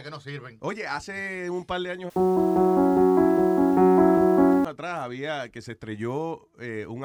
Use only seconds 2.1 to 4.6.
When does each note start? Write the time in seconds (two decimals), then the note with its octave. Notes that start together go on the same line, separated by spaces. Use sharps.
2.16 F#3
2.37 E4
2.56 F#3
2.77 C#4
2.97 F#3
3.17 E4
3.37 F#3
3.57 C#4
3.77 F#3
3.98 E4
4.17 F#3
4.38 C#4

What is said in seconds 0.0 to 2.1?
que no sirven. Oye, hace un par de años